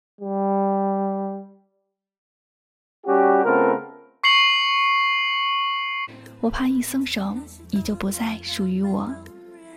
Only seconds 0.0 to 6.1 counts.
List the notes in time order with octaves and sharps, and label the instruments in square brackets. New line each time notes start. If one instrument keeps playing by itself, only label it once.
[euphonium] G3
[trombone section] G3 C#4 F#4 G4
C#3 A3 B3 C4 F4 A#4
[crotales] C#6 C7 C#7 F#7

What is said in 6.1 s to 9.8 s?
我怕一松手你就不再属于我。